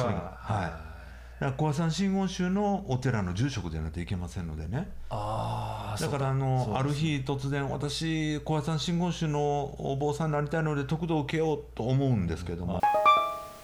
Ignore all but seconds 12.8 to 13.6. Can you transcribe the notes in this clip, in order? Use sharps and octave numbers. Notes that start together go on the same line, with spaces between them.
G#5
D#5
D6
E5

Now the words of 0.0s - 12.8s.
それがはい。だから小さん真言宗のお寺の住職でないといけませんのでね。ああだ。からあのある日突然私小さん真言宗のお坊さんになりたいので得度を受けようと思うんですけども、はい。